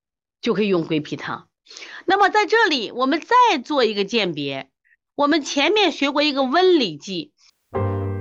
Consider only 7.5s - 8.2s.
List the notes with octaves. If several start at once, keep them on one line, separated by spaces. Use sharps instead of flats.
G2 A#3 G4 C5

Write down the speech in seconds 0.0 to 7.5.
就可以用归脾汤。那么在这里，我们再做一个鉴别。我们前面学过一个温里剂，